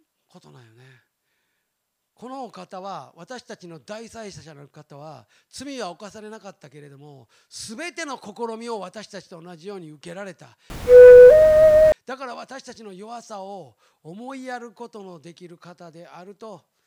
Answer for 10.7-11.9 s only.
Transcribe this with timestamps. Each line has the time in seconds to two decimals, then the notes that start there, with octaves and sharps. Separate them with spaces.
10.88 B4
11.30 D#5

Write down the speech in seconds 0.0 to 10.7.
ことなんよね。このお方は私たちの大祭司者の方は罪は犯されなかったけれども全ての試みを私たちと同じように受けられた。